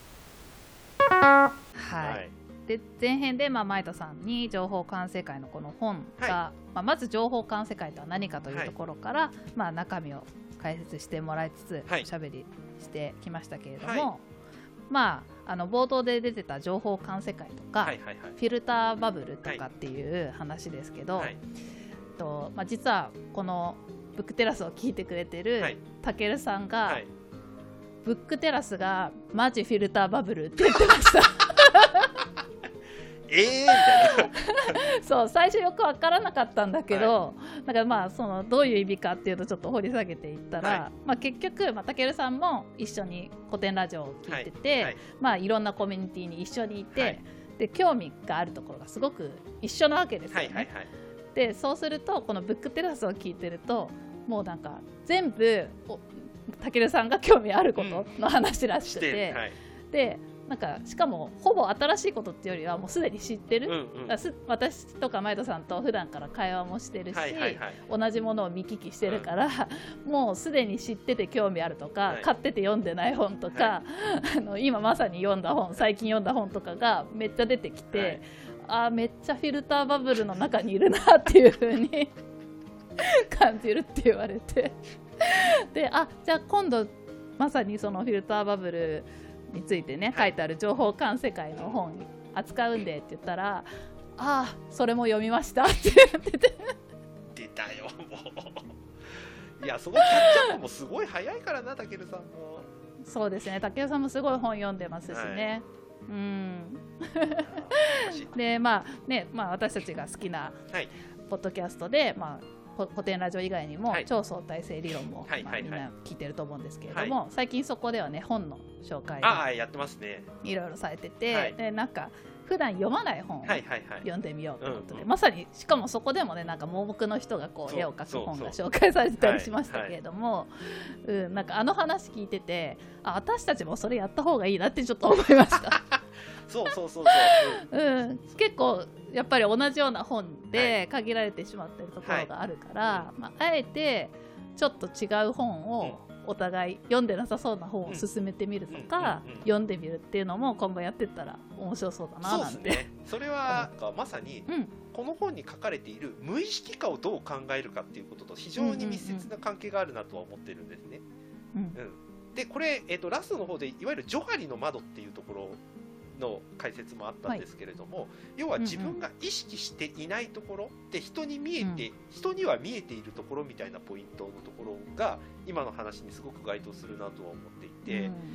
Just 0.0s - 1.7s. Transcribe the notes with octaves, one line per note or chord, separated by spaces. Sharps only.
C#5
F#4
C#4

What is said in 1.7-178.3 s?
はい。で前編で、まあ、マイトさんに情報館世界のこの本が、はい、まあ、まず情報館世界とは何かというところから、はい、まあ、中身を解説してもらいつつ、はい、おしゃべりしてきましたけれども、まあ、あの冒頭で出てた情報館世界とか、はいはいはい、フィルターバブルとかっていう話ですけど、はい、とまあ、実はこのブックテラスを聞いてくれてるたけるさんが、はい、ブックテラスがマジフィルターバブルって言ってました。えーみたいな。そう最初よく分からなかったんだけど、はい、だからまあそのどういう意味かっていうとちょっと掘り下げていったら、はい。まあ、結局、まあ、たけるさんも一緒に古典ラジオを聞いてて、はい。はい。まあ、いろんなコミュニティに一緒にいて、はい、で興味があるところがすごく一緒なわけですよね。はいはいはい、でそうするとこのブックテラスを聞いてるともうなんか全部たけるさんが興味あることの話らしくて、うんはい、でなんかしかもほぼ新しいことっていうよりはもうすでに知ってる、うんうん、私とか前田さんと普段から会話もしてるし、はいはいはい、同じものを見聞きしてるから、うん、もうすでに知ってて興味あるとか、はい、買ってて読んでない本とか、はい、 あの今まさに読んだ本最近読んだ本とかがめっちゃ出てきて、はい、あめっちゃフィルターバブルの中にいるなっていうふうに感じるって言われて。であじゃあ今度まさにそのフィルターバブルについてね書い。てある情報館世界の本扱うんでって言ったら「ああそれも読みました」って言ってて。出たよもう。いやそのキャッチアップもすごい早いからなたけるさんも。そうですね。たけるさんもすごい本読んでますしね、はい。うん、でまあね、まあ、私たちが好きなポッドキャストで、まあ、古典ラジオ以外にも、超相対性理論も、まあ、みんな聞いてると思うんですけれども、最近そこではね本の紹介あやってますね。いろいろされてて、でなんか普段読まない本を読んでみようということで、まさにしかもそこでもねなんか盲目の人がこう絵を描く本が紹介されてたりしましたけれども、うん、なんかあの話聞いててあ私たちもそれやった方がいいなってちょっと思いました。そうそうそうそう、うん、結構やっぱり同じような本で限られてしまってるところがあるから、はい、まあ、あえてちょっと違う本をお互い読んでなさそうな本を進めてみるとか、読んでみるっていうのも今後やってったら面白そうだななんて、ね、それはまさに、この本に書かれている無意識化をどう考えるかっていうことと非常に密接な関係があるなとは思ってるんですね。うん、うん、でこれ、えーと、ラストの方でいわゆるジョハリの窓っていうところの解説もあったんですけれども、はい、要は自分が意識していないところで人に見えて、うん、人には見えているところみたいなポイントのところが今の話にすごく該当するなとは思っていて、うん、